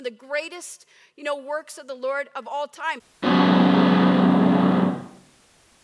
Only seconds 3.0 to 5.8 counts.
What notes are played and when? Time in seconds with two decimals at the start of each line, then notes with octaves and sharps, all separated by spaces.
3.23 G#2 C#3 F#3 B3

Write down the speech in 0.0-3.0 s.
of the greatest, you know, works of the Lord of all time.